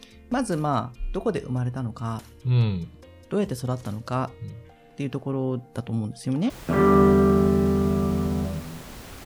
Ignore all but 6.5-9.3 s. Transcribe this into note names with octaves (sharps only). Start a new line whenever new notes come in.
E2 D3 G3